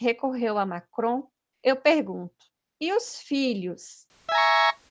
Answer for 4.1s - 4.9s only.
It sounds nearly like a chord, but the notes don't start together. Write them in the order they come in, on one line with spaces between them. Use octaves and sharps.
E5 G#5 A#5 C#6